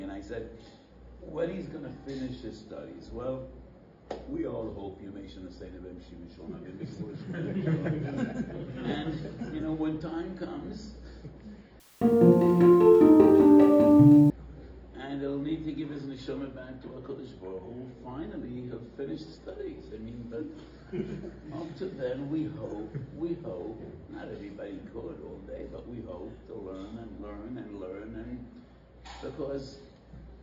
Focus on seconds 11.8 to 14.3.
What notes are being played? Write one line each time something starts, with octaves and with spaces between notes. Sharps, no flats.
A#3
F3
F4
F4
A4
D#4
G4
D4
D5
D4
D3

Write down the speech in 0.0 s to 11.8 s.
And I said, when he's going to finish his studies? Well, we all hope you may say And, you know, when time comes,